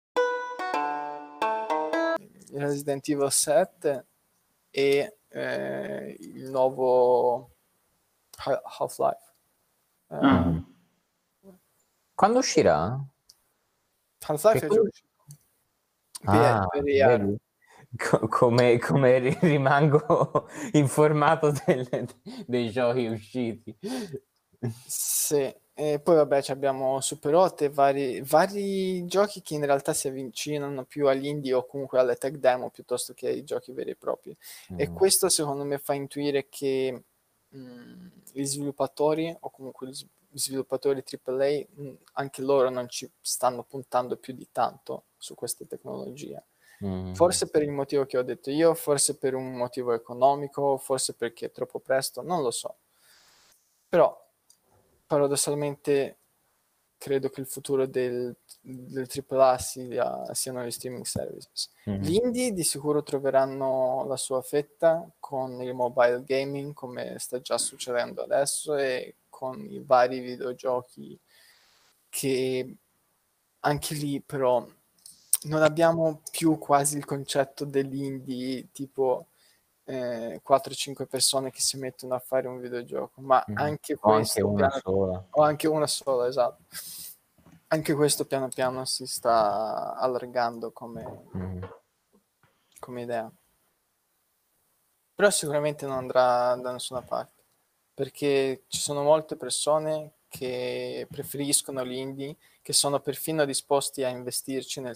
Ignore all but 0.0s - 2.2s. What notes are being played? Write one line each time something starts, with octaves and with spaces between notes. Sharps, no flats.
B4
F#4
D3
A3
D#3
E4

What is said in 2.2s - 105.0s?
il Resident Evil 7 e eh, il nuovo Ha- Half-Life. Eh, Ah, Quando uscirà? Half-Life Che è già uscito. Ah, per come, come ri- rimango informato delle- dei giochi usciti. Sì, E poi vabbè ci abbiamo Super 8 e vari, vari giochi che in realtà si avvicinano più agli indie o comunque alle tech demo piuttosto che ai giochi veri e propri. E Mm. questo secondo me fa intuire che mh, gli sviluppatori o comunque gli sviluppatori AAA mh, anche loro non ci stanno puntando più di tanto su queste tecnologie. Mm. Forse per il motivo che ho detto io, forse per un motivo economico, forse perché è troppo presto, non lo so. Però paradossalmente credo che il futuro del, del AAA sia, siano gli streaming services. Mm. Gli indie di sicuro troveranno la sua fetta con il mobile gaming, come sta già succedendo adesso, e con i vari videogiochi che anche lì però non abbiamo più quasi il concetto dell'indie tipo eh, 4-5 persone che si mettono a fare un videogioco, ma Mm. anche O anche questo una piano- sola. o anche una sola, esatto. Anche questo piano piano si sta allargando come, Mm. come idea. Però sicuramente non andrà da nessuna parte, perché ci sono molte persone che preferiscono l'indie, che sono perfino disposti a investirci, nel